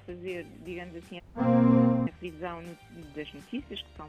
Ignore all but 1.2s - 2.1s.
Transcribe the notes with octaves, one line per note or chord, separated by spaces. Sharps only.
B2 A#3 C4